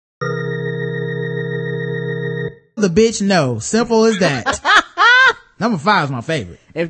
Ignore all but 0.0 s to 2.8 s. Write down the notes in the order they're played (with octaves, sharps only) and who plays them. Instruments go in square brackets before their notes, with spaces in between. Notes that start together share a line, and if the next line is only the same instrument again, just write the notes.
[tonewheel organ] C3 E3 G#4 A#4 A#6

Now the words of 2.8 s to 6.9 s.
the bitch no. Simple as that. Number five is my favorite. If